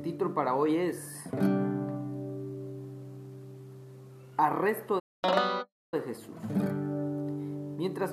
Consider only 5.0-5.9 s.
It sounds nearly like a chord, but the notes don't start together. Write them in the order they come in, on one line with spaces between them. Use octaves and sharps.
F#3 C4 G3 B3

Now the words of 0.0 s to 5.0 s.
título para hoy es Arresto